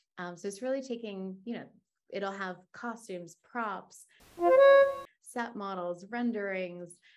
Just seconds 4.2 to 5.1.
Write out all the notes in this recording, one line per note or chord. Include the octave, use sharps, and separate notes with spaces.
F4
C5
C#5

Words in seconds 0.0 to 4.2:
Um, so it's really taking, you know, it'll have costumes, props,